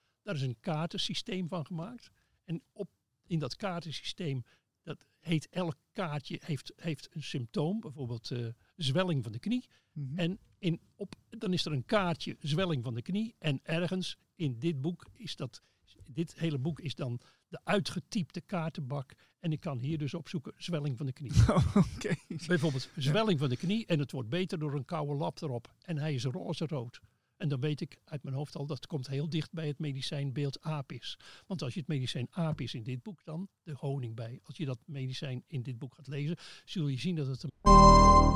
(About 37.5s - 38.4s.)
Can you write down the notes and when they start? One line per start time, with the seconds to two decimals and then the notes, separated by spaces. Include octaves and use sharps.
37.66 D#1 G3 C6